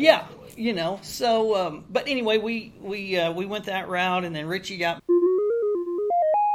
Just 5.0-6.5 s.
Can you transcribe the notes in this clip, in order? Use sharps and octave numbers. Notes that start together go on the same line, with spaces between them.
F4
F4
F#4
G#4
A#4
G#4
F4
F4
G#4
F5
D#5
G#5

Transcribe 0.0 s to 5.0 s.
yeah, definitely. you know. So, um, but anyway, we we uh, we went that route, and then Richie got